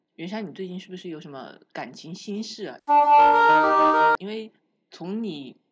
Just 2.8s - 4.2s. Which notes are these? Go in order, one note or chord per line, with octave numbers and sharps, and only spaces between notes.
D4
D4
A#4
A#4
D#4
G4
D#4
A#4